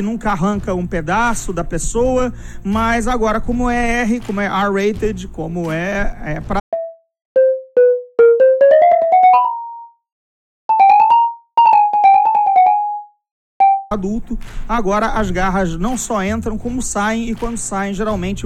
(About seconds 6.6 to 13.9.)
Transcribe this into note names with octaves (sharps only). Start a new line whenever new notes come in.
E5
C5
B4
A#4
C5
C#5
D#5
F5
E5
E5
F#5
F#5
B5
A#5
A5
G5
G#5
A5
A#5
A#5
A5
G#5
G#5
G5
G#5
A5
G#5
G5
F#5
G#5
G5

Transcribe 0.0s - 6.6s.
nunca arranca um pedaço da pessoa, mas agora como é R, como é R-rated, como é, é para